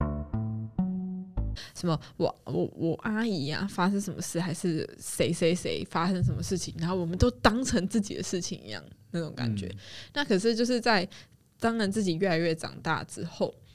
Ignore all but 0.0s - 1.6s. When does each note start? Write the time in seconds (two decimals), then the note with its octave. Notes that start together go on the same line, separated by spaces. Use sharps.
0.01 D2
0.33 A2
0.79 F#3
1.37 G#1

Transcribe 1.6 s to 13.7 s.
什么我我我阿姨啊，发生什么事，还是谁谁谁发生什么事情，然后我们都当成自己的事情一样那种感觉。那可是就是在当然自己越来越长大之后，